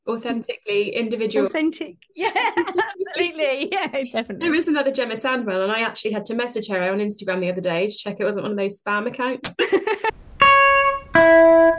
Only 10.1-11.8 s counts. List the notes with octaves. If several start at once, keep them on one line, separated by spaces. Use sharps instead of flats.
C#5
E4